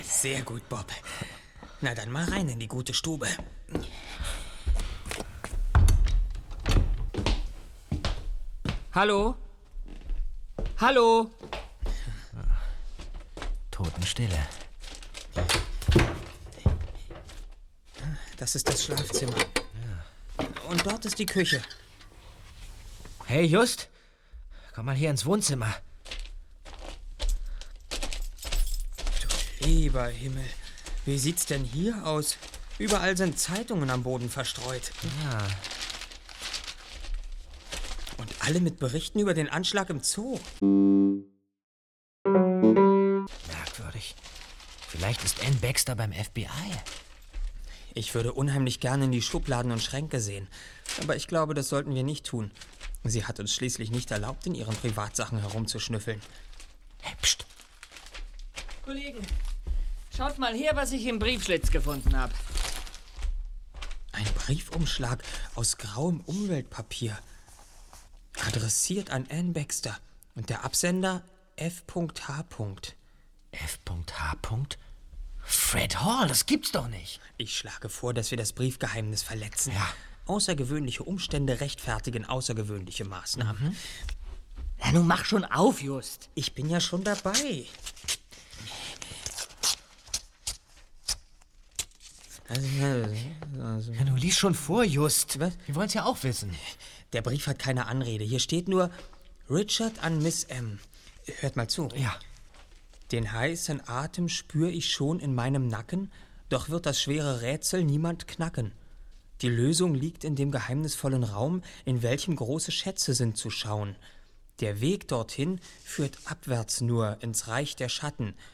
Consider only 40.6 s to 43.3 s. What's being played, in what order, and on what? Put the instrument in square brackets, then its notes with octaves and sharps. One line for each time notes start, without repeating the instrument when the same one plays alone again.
[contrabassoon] G2
[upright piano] G3
F#3
[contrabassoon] A2
[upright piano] G3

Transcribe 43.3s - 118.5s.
Merkwürdig. Vielleicht ist Ann Baxter beim FBI. Ich würde unheimlich gerne in die Schubladen und Schränke sehen. Aber ich glaube, das sollten wir nicht tun. Sie hat uns schließlich nicht erlaubt, in ihren Privatsachen herumzuschnüffeln. Pst. Kollegen, schaut mal her, was ich im Briefschlitz gefunden habe. Briefumschlag aus grauem Umweltpapier. Adressiert an Ann Baxter. Und der Absender F.H. F.H. Fred Hall, das gibt's doch nicht. Ich schlage vor, dass wir das Briefgeheimnis verletzen. Ja. Außergewöhnliche Umstände rechtfertigen außergewöhnliche Maßnahmen. Mhm. Ja, nun mach schon auf, Just. Ich bin ja schon dabei. Also, ja, du liest schon vor, Just. Was? Wir wollen's ja auch wissen. Der Brief hat keine Anrede. Hier steht nur Richard an Miss M. Hört mal zu. Ja. Den heißen Atem spür ich schon in meinem Nacken, doch wird das schwere Rätsel niemand knacken. Die Lösung liegt in dem geheimnisvollen Raum, in welchem große Schätze sind zu schauen. Der Weg dorthin führt abwärts nur ins Reich der Schatten,